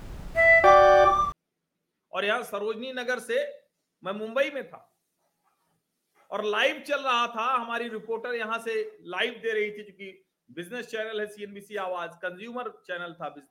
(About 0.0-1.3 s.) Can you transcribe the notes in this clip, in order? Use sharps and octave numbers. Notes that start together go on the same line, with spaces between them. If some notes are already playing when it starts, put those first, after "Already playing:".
E5
F#4 D5 G5 D6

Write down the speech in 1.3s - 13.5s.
और यहाँ सरोजनी नगर से मैं मुंबई में था। और लाइव चल रहा था, हमारी रिपोर्टर यहाँ से लाइव दे रही थी, क्योंकि बिज़नेस चैनल है सीएनबीसी आवाज़ कंज्यूमर चैनल था